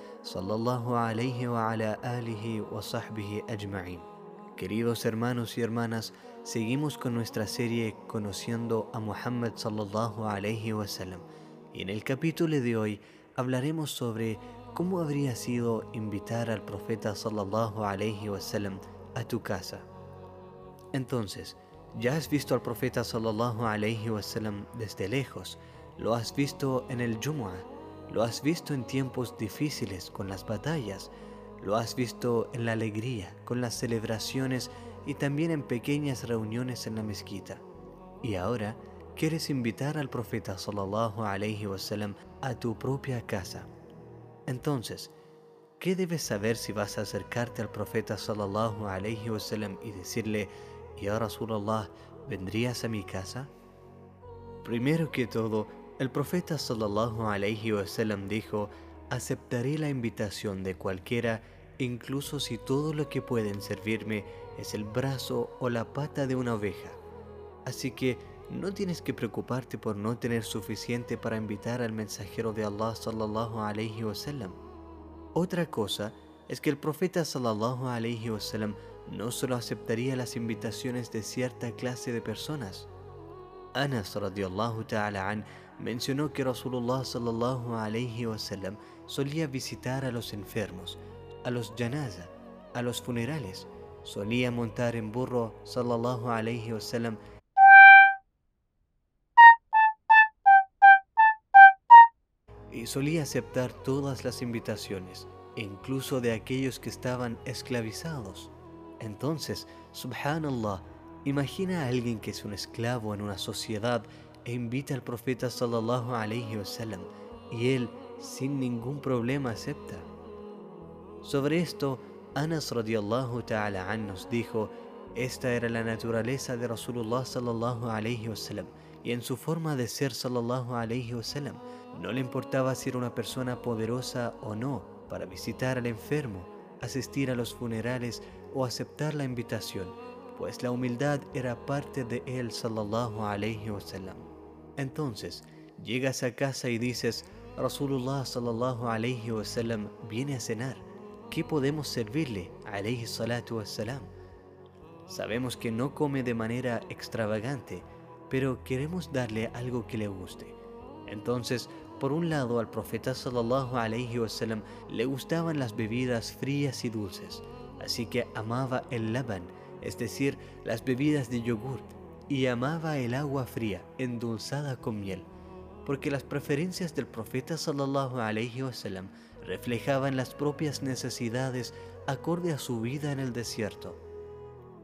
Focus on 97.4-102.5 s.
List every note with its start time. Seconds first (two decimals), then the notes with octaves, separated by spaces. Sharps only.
97.58 G5
99.38 A#5
99.74 A5
100.10 A5
100.46 G5
100.82 G5
101.18 A5
101.55 G5
101.91 A#5